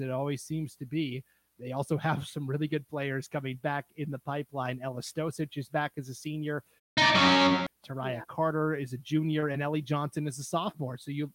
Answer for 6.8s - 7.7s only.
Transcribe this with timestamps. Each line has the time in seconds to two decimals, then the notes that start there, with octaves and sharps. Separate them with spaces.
6.98 D#4 D5
7.15 F#3 C#4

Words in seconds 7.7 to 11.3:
Tariah yeah. Carter is a junior and Ellie Johnson is a sophomore. So you